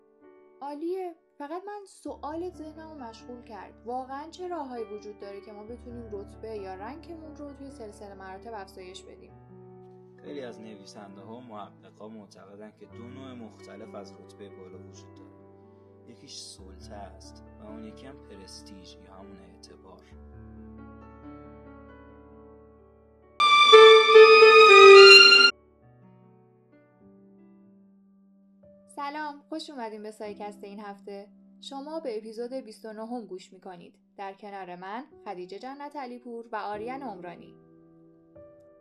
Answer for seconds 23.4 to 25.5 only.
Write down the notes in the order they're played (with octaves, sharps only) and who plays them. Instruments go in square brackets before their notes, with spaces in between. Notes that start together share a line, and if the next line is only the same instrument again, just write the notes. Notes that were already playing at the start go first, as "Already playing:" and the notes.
Already playing: [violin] D6
[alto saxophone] A4
[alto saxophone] A4 [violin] D#6
[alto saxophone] A4
G4
[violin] F6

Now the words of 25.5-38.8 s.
سلام خوش اومدین به سایکست این هفته. شما به اپیزود 29 هم گوش می‌کنید. در کنار من خدیجه جنت علیپور و آریان عمرانی.